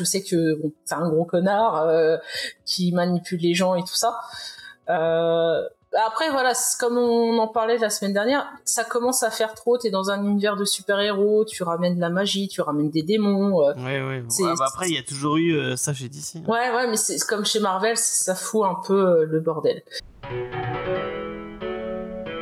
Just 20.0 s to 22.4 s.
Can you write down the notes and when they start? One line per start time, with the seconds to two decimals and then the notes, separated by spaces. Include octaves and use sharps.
20.23 C#3
20.30 B2
20.52 B2 D#3
20.63 B2 D#3
20.74 C#3 E3
20.84 D#3 F#3
20.95 E3 G#3
21.61 F#3 A3
22.26 E3 G#3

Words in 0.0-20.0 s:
sais que bon, c'est un gros connard euh, qui manipule les gens et tout ça. Après, voilà, comme on en parlait la semaine dernière, ça commence à faire trop. T'es dans un univers de super-héros, tu ramènes de la magie, tu ramènes des démons. euh, Ouais, ouais. Bah après, il y a toujours eu euh, ça chez DC. Ouais, ouais, mais c'est comme chez Marvel, ça fout un peu euh, le bordel.